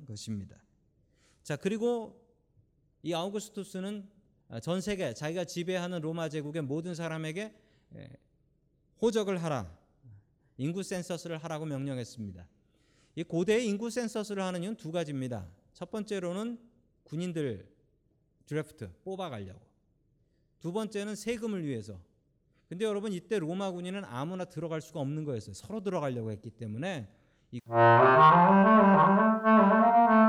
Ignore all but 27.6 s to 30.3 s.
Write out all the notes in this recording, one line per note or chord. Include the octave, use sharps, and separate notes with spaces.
A#2
C3
D#3
F3
G3
A3
G3
D#3
G3
A3
A3
G3
A3
A#3
A#3
A3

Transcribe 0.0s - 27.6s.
것입니다. 자, 그리고 이 아우구스투스는 전 세계 자기가 지배하는 로마 제국의 모든 사람에게 호적을 하라. 인구 센서스를 하라고 명령했습니다. 이 고대의 인구 센서스를 하는 이유는 두 가지입니다. 첫 번째로는 군인들 드래프트 뽑아가려고. 두 번째는 세금을 위해서. 근데 여러분 이때 로마 군인은 아무나 들어갈 수가 없는 거였어요. 서로 들어가려고 했기 때문에 이